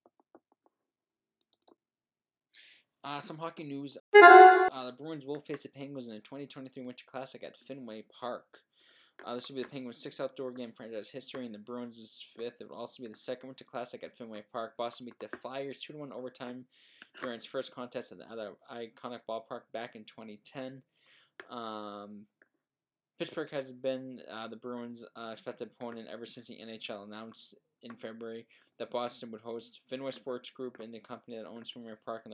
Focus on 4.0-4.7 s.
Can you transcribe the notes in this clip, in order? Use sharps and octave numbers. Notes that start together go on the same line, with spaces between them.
G#4
F4
F#4